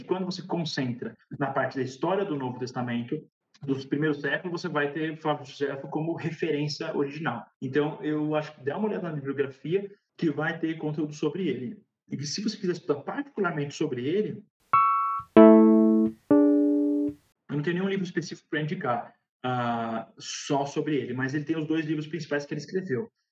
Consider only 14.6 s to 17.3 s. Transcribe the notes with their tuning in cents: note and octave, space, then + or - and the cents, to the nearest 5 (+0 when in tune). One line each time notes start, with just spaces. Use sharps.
C#6 +10 E6 +15
A3 +0 E4 -5
D4 -10 G#4 -10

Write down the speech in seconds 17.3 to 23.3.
eu não tenho nenhum livro específico para indicar uh, só sobre ele, mas ele tem os dois livros principais que ele escreveu.